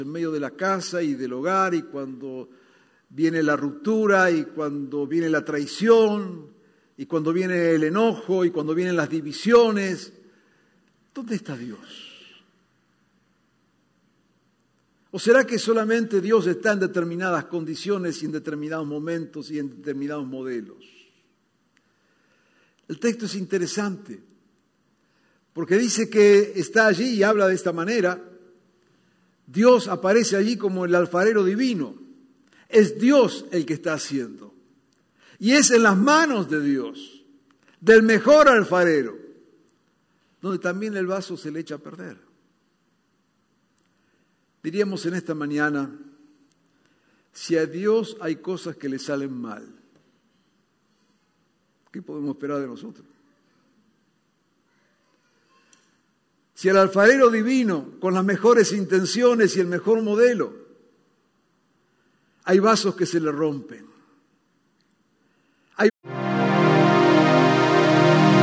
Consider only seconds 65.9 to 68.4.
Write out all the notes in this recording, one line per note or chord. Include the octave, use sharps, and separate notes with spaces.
C3 D#3 G3 F4
D#4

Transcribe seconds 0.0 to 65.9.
en medio de la casa y del hogar y cuando viene la ruptura y cuando viene la traición y cuando viene el enojo y cuando vienen las divisiones? ¿Dónde está Dios? ¿O será que solamente Dios está en determinadas condiciones y en determinados momentos y en determinados modelos? El texto es interesante, porque dice que está allí y habla de esta manera. Dios aparece allí como el alfarero divino. Es Dios el que está haciendo. Y es en las manos de Dios, del mejor alfarero, donde también el vaso se le echa a perder. Diríamos en esta mañana, si a Dios hay cosas que le salen mal, ¿qué podemos esperar de nosotros? Si el alfarero divino, con las mejores intenciones y el mejor modelo, hay vasos que se le rompen, hay